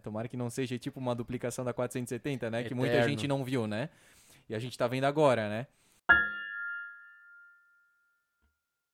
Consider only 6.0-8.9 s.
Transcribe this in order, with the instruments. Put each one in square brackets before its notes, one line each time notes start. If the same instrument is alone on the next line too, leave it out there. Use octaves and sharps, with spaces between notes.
[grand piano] F6 G#6 A6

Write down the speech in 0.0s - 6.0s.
Tomara que não seja tipo uma duplicação da 470, né? Que muita Eterno. gente não viu, né? E a gente tá vendo agora, né?